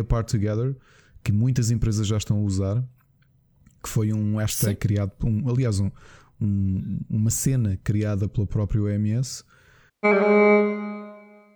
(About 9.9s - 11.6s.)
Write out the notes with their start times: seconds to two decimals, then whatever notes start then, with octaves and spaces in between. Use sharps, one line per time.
10.04 G#3
10.12 G3
10.21 G#3